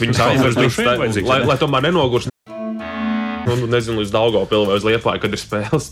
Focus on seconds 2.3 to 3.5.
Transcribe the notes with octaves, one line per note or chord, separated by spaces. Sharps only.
A3 E4 F4
E2 A3 B3 C#4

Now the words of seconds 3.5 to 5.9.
nu, nezinu, līdz Daugopilī vai uz Liepāju, kad ir spēles,